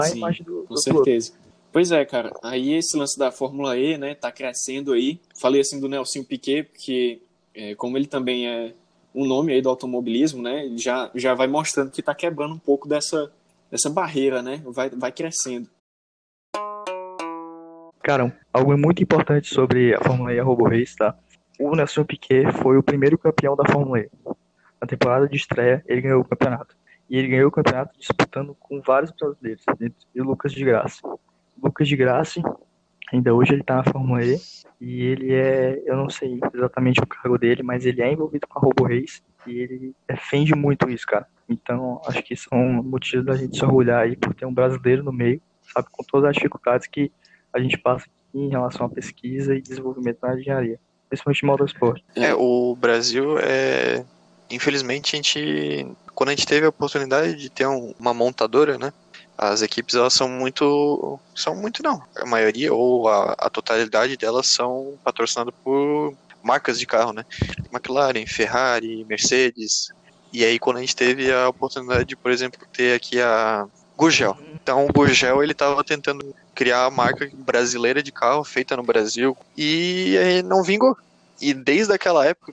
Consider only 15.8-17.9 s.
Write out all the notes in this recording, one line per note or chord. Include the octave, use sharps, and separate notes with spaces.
G#3
F#3
E3